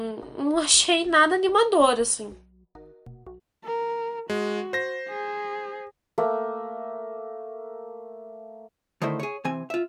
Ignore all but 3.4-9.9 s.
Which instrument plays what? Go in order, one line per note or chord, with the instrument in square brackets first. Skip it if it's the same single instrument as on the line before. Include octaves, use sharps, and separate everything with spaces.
[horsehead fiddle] A#4
[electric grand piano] G#3 [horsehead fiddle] F#4
[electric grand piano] C5 A#6
[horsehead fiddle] G#4
[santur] A3 A#3
[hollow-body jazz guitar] D3 D#3 A3 E4 C5
G#4 C#5
C3 E3 C4 G#5
F4 E5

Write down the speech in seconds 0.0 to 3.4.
não achei nada animador assim.